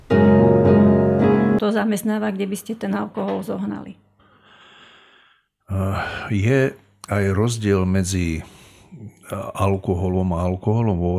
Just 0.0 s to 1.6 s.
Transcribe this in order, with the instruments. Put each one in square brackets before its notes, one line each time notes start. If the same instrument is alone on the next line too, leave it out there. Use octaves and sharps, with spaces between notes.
[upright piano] F#2 [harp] C#3 G#3 D#4 A#4
[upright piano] A#2
[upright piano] F#2 [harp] C#3 G#3 D#4 A#4
[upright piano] G#2 [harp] F#3 A#3 C#4 E4 G#4